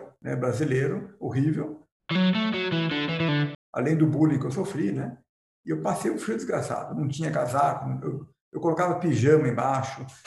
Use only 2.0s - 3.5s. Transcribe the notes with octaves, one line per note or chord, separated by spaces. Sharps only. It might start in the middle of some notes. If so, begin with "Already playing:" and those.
E3
F#3
A3
F#3
E3
D3
E3
E3
D3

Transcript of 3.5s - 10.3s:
além do bullying que eu sofri, né? E eu passei um frio desgraçado. Não tinha casaco, eu, eu colocava pijama embaixo.